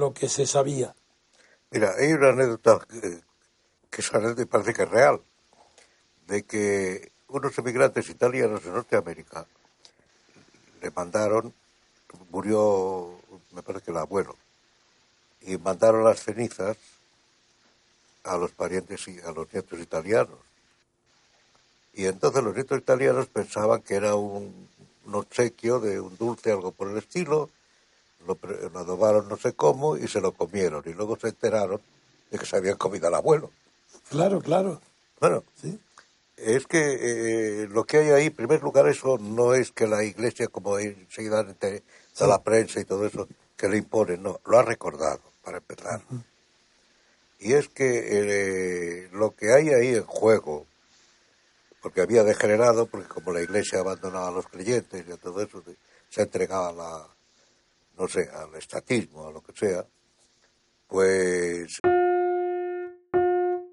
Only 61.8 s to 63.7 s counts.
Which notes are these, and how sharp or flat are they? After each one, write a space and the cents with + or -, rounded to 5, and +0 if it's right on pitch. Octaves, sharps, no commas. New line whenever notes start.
F4 +35
F4 +40